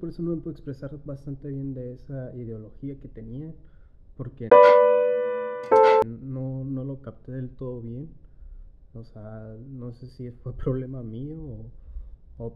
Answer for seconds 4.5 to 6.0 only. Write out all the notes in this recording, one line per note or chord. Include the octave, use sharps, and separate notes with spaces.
B4 D5
A4 C5